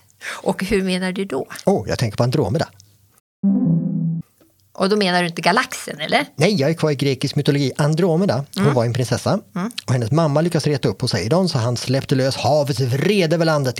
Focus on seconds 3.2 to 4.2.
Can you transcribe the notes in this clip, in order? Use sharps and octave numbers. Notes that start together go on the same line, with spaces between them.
G3
C4
B3
C4
E3